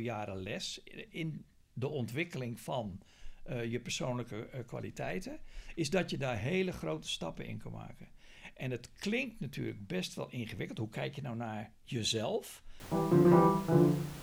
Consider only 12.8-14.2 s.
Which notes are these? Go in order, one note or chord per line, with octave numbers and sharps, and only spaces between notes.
E3 G3
D3 F3
F3
E3 G3
E3
D3 F3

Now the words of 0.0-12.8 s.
jaren les in de ontwikkeling van uh, je persoonlijke uh, kwaliteiten, is dat je daar hele grote stappen in kan maken. En het klinkt natuurlijk best wel ingewikkeld. Hoe kijk je nou naar jezelf?